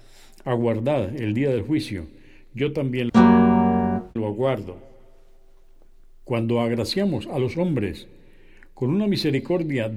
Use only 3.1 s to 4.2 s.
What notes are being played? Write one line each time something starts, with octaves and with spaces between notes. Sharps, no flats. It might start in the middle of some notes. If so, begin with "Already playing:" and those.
F#2 A2 F#3 G3 A#3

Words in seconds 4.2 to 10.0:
lo aguardo. Cuando agraciamos a los hombres con una misericordia